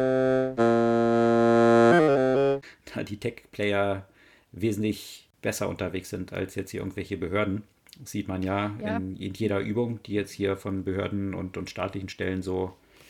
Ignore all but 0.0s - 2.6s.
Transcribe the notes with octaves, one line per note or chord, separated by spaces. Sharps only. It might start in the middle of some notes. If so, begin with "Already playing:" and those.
Already playing: C3
A#2
F3
D#3
C#3
C3
C#3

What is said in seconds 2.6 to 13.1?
da die Tech-Player wesentlich besser unterwegs sind als jetzt hier irgendwelche Behörden. Das sieht man ja, ja. In, in, jeder Übung, die jetzt hier von Behörden und, und staatlichen Stellen so